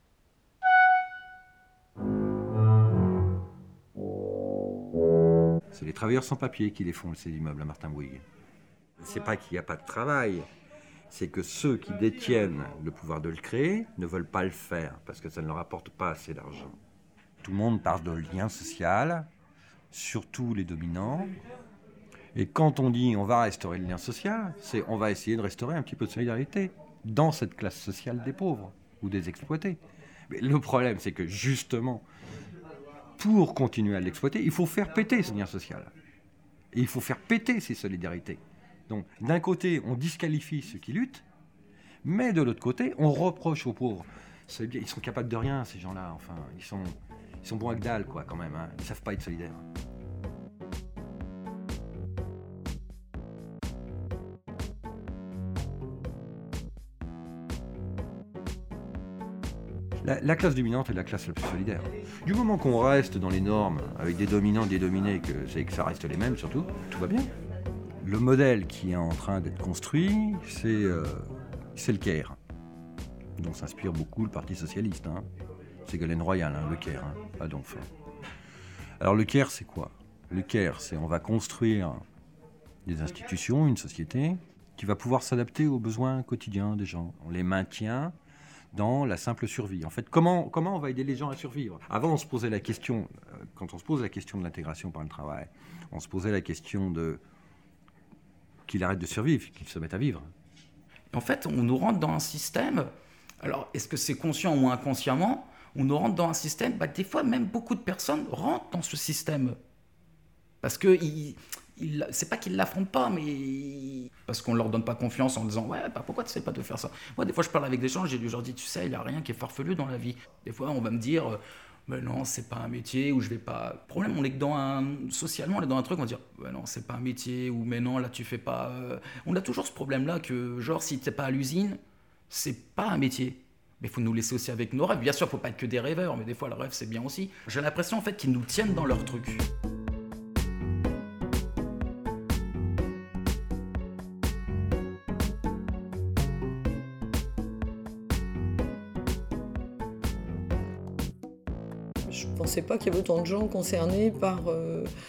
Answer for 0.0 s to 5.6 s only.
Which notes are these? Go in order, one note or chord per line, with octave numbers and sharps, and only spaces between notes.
F#5
G#1
A2
F#1
G1
E2